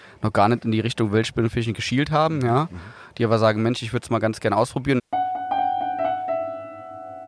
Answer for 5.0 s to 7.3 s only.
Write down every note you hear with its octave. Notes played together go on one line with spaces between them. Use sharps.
F#5
F#5
G5
F#5
F#5
E5
F#5
E5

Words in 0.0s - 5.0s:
noch gar nicht in die Richtung Wildspinnfischen geschielt haben, ja. Die aber sagen, Mensch, ich würde es mal ganz gerne ausprobieren.